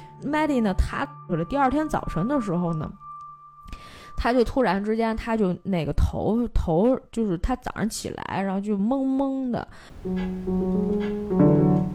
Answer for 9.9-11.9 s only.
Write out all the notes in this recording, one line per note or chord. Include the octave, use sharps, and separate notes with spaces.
F#3
F#3
F#3
G#3
G#3
F#3
D3
E3
F#3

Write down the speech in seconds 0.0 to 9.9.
，Maddie 呢，他了第二天早晨的时候呢，他就突然之间，他就那个头头就是他早上起来，然后就懵懵的。